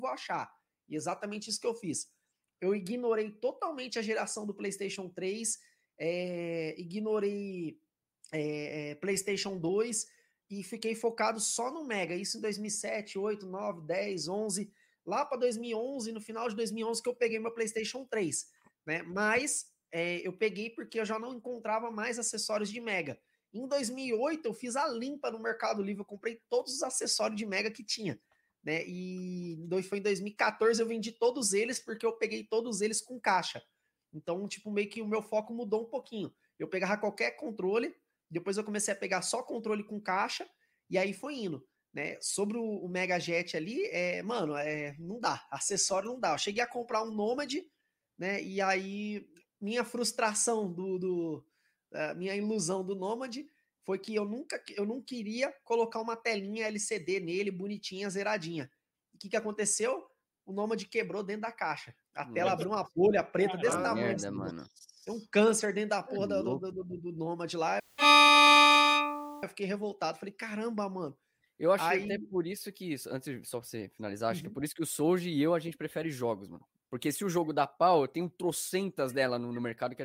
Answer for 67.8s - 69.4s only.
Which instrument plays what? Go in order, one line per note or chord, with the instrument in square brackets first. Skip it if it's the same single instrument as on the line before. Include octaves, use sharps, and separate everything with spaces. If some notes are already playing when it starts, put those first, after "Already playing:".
[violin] D4 D#6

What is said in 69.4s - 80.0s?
Eu fiquei revoltado. Falei, caramba, mano. Eu acho Aí... até por isso que, antes só pra você finalizar, acho uhum. que é por isso que o Soji e eu a gente prefere jogos, mano. Porque se o jogo dá pau, eu tenho trocentas dela no, no mercado que a